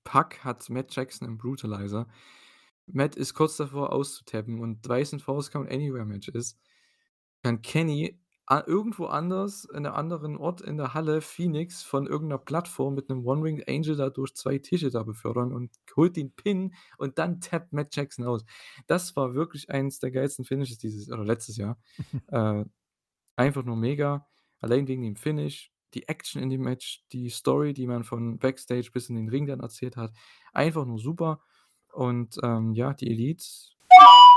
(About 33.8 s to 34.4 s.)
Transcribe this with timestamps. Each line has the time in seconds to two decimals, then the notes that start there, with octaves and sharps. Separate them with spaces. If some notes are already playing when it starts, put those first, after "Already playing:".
33.91 F#5
33.98 D6
34.05 B5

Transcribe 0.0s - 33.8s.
Pac hat Matt Jackson im Brutalizer. Matt ist kurz davor auszutappen und weil's 'n Falls Count Anywhere Match ist, kann Kenny a irgendwo anders in 'nem anderen Ort in der Halle Phoenix von irgend 'ner Plattform mit 'nem One Winged Angel da durch 2 Tische da befördern und holt den Pin und dann tappt Matt Jackson aus. Das war wirklich eins der geilsten Finishes dieses oder letztes Jahr. Äh, einfach nur mega, allein wegen dem Finish, die Action in dem Match, die Story, die man von Backstage bis in den Ring dann erzählt hat. Einfach nur super. Und, ähm, ja, die Elite